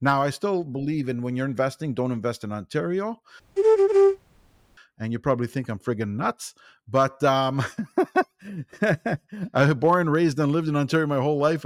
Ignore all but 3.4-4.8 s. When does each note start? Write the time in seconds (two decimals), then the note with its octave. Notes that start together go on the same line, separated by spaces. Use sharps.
3.57 G4
3.63 A4
3.77 G4
3.88 A4
3.93 G4